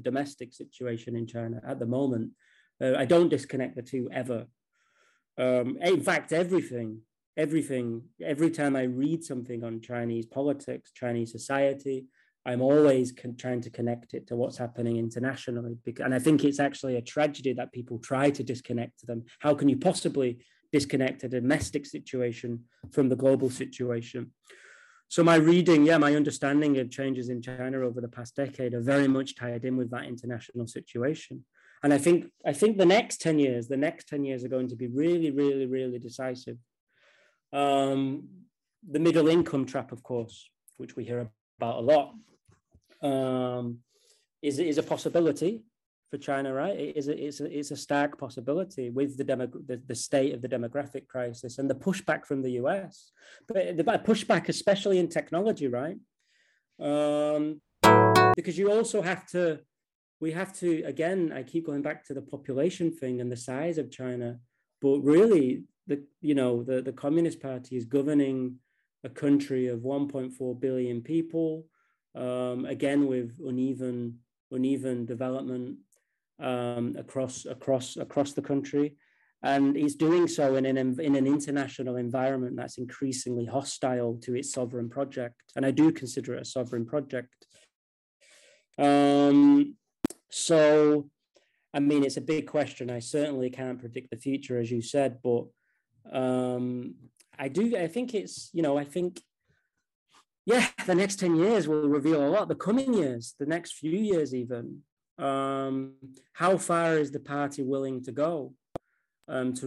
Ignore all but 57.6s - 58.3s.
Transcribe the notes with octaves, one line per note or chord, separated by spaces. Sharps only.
A2 F#3 E4
F#4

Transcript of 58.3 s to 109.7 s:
because you also have to, we have to, again, I keep going back to the population thing and the size of China, but really, the you know the, the Communist Party is governing a country of 1.4 billion people um, again with uneven uneven development um, across across across the country. and it's doing so in an in an international environment that's increasingly hostile to its sovereign project. And I do consider it a sovereign project. Um, so, I mean, it's a big question. I certainly can't predict the future, as you said, but um, I do. I think it's you know. I think yeah, the next 10 years will reveal a lot. The coming years, the next few years, even. Um, how far is the party willing to go um, to